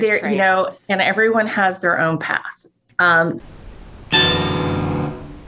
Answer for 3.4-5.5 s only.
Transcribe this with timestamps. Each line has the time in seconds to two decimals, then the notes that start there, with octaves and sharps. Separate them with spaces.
4.13 F#2 D3 E3 F#4 B4 A5